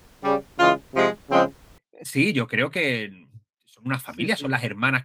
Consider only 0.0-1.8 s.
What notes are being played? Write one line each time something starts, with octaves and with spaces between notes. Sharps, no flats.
C#3 G3
C#3 E3 G#3 F4
C3 F3 G#3
C#3 F3 G#3 C4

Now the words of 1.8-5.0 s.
Sí, yo creo que una familia, son las hermanas